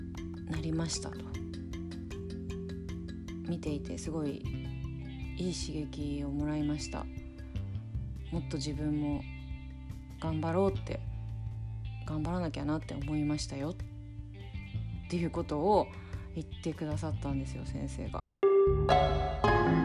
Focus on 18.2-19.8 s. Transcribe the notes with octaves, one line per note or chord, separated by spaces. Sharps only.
G4
G#1 D2
C#5 E5 F#5
G1 A2 F4 G#4 C6 G#6
E3 C4